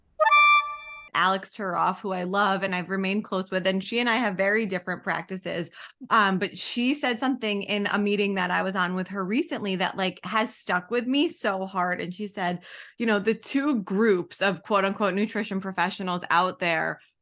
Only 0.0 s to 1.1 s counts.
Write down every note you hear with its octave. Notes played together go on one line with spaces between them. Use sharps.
D#5
A5
D6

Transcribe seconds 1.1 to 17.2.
Alix Turoff, who I love and I've remained close with, and she and I have very different practices. Um, but she said something in a meeting that I was on with her recently that like has stuck with me so hard. And she said, you know, the two groups of quote unquote nutrition professionals out there,